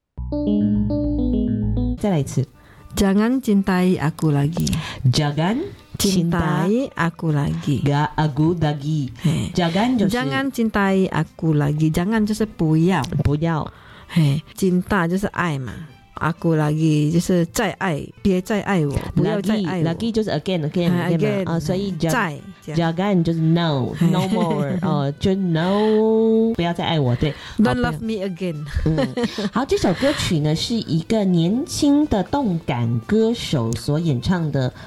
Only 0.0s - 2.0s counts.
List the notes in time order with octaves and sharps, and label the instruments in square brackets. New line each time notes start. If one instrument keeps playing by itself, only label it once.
[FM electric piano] B1
D4
G#3
A2
B1
D4
A1
B3
G#3
A2
A1
B3